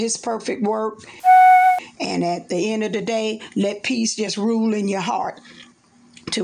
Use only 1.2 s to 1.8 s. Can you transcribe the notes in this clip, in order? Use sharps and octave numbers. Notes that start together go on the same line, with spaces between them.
F#5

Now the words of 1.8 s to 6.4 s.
And at the end of the day, let peace just rule in your heart to